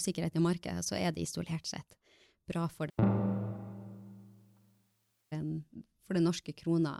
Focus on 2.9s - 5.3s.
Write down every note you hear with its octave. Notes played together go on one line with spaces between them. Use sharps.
A2 G3